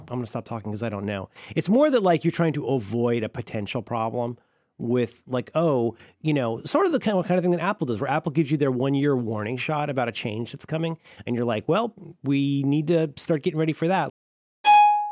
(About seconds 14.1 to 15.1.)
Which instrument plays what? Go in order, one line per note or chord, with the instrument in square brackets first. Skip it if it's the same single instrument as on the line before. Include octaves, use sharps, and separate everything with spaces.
[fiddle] G#5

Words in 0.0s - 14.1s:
I'm gonna stop talking because I don't know. It's more that like you're trying to avoid a potential problem with like, oh, you know, sort of the kind of, kind of thing that Apple does, where Apple gives you their one year warning shot about a change that's coming. And you're like, well, we need to start getting ready for that.